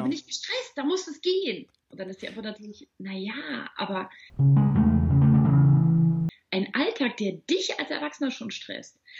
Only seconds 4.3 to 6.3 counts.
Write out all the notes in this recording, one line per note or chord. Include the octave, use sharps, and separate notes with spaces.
C#3
G#3
E2 A3
C#3
A3
D3
C#3 E3